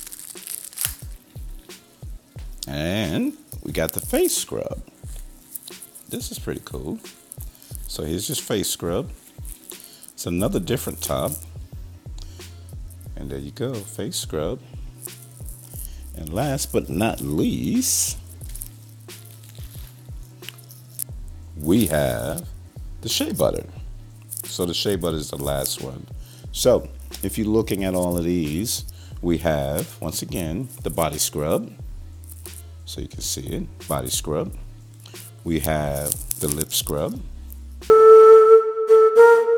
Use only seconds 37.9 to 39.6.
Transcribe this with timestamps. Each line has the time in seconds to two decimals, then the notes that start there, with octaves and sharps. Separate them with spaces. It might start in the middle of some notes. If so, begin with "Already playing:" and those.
Already playing: A4
38.89 A4
39.16 A#4